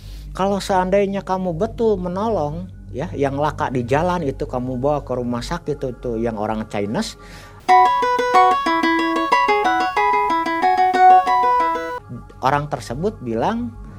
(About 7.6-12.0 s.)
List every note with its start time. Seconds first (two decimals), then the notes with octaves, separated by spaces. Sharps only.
7.69 F#4 B5
7.85 C#5
8.02 B4
8.19 B4
8.34 F#4 C#6
8.51 C#5
8.66 E4
8.83 E4
8.99 C#5
9.16 C#5
9.32 C#5 B5
9.48 G#4
9.64 E4 F#5
9.80 C#5
9.96 G#4 B5
10.13 G#4
10.30 E4
10.46 E4
10.62 F#4 G#5
10.77 F#4
10.94 F#4 F#5
11.10 C#5
11.26 F#4 B5
11.43 B4
11.60 E4
11.75 B4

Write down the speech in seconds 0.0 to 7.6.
Kalau seandainya kamu betul menolong, ya, yang laka di jalan itu kamu bawa ke rumah sakit itu, itu yang orang Chinese,